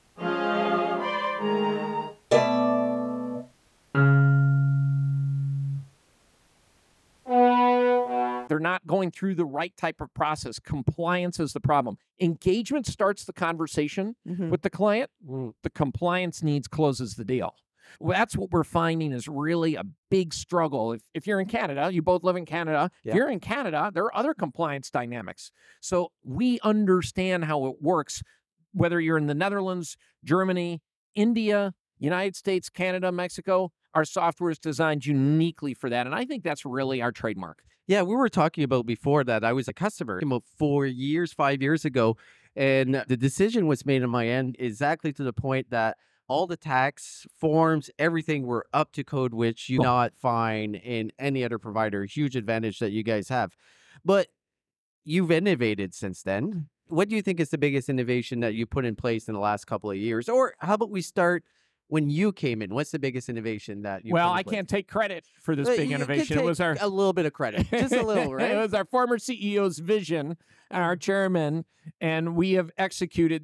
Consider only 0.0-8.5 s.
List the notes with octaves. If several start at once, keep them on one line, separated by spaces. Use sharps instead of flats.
F3 G#3 C#4 G#4 D#5 F5
C5 D5 B5 C6
D#3 G#3 A3 A#5
B2 A3 D5 E5
C#3 F6
B3
B2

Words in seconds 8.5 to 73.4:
They're not going through the right type of process. Compliance is the problem. Engagement starts the conversation Mhm. with the client, the compliance needs closes the deal. Well, that's what we're finding is really a big struggle. If, if you're in Canada, you both live in Canada. Yeah. If you're in Canada, there are other compliance dynamics. So we understand how it works, whether you're in the Netherlands, Germany, India, United States, Canada, Mexico. Our software is designed uniquely for that. And I think that's really our trademark. Yeah, we were talking about before that I was a customer about four years, five years ago, and the decision was made on my end exactly to the point that all the tax forms, everything were up to code, which you oh. Cool. not find in any other provider. Huge advantage that you guys have, but you've innovated since then. What do you think is the biggest innovation that you put in place in the last couple of years? Or how about we start when you came in? What's the biggest innovation that you? well, I can't take credit for this Uh, big innovation. It was our a little bit of credit, just a little, right? it was our former CEO's vision and our chairman, and we have executed